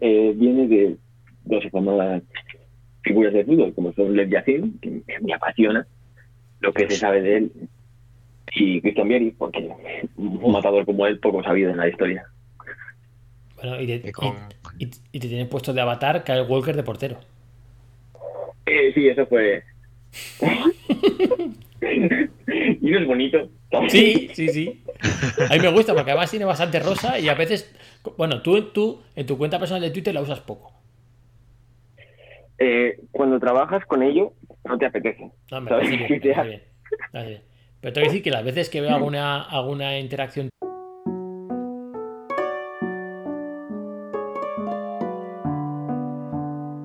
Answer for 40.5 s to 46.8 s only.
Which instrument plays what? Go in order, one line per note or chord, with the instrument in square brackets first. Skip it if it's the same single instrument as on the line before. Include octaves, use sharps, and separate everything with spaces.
[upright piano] F#4
F#3
B3
A4
[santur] C#5
[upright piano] F#4 [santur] D5
[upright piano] F#3
D4
G#3
[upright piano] G#4 [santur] C#5
[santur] C#5
D5
[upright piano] G#3
[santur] D5 F5
[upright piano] F#3 [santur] B4
[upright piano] D3
B3
D3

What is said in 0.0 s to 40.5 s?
eh, viene de dos famosas figuras de fútbol, como son Lev Yacine, que me apasiona lo que se sabe de él, y Cristian Vieri, porque un matador como él poco sabido en la historia. Bueno, y, te- Y con- y- y- y te tienes puesto de avatar Kyle Walker de portero. Eh, sí, eso fue... y no es bonito. Sí, sí, sí. A mí me gusta porque además tiene bastante rosa y a veces, bueno, tú, tú en tu cuenta personal de Twitter la usas poco. Eh, cuando trabajas con ello, no te apetece. No, me ¿sabes? bien, bien. Pero te voy a decir que las veces que veo alguna, alguna interacción